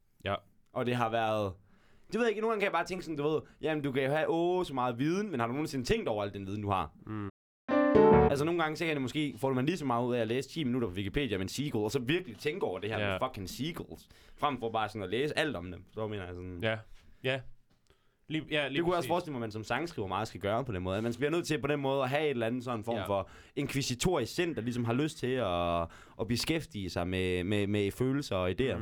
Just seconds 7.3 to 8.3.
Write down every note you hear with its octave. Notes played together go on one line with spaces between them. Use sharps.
C4 D4 D5
D3 G#3 F#4 A4
D2 F#3 A#3